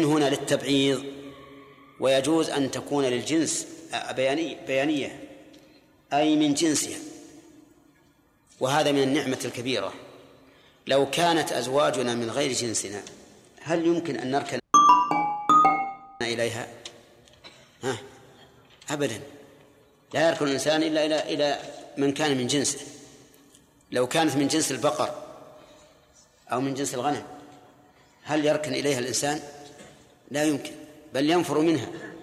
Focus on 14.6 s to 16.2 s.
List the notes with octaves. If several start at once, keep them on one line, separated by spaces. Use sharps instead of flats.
D6
B5
G#5
D#6
G5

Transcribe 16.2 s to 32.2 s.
إليها؟ ها؟ أبدا. لا يركن الإنسان إلا إلى إلى من كان من جنسه. لو كانت من جنس البقر أو من جنس الغنم هل يركن إليها الإنسان؟ لا يمكن. بل ينفر منها